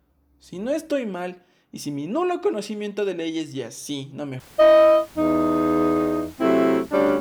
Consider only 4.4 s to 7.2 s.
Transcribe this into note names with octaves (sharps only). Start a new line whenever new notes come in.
E4 D#5
E2 D#4
C3 F#3 A3 C4 E4
D2 G3 C#4 D4